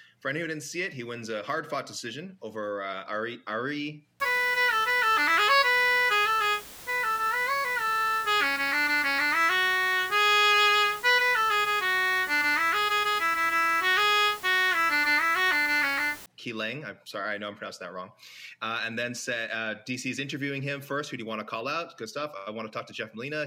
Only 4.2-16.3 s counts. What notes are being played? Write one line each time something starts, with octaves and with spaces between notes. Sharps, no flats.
C#5
B4
B4
A4
B4
A4
D4
E4
G#4
C#5
B4
G#4
A4
G#4
B4
A4
A4
B4
C#5
B4
A4
G#4
C#4
C#4
D4
D4
C#4
D4
E4
F#4
G#4
B4
B4
A4
G#4
G#4
F#4
D4
D4
E4
G#4
G#4
G#4
E4
E4
E4
F#4
G#4
F#4
E4
D4
D4
E4
F#4
D4
D4
C#4
D4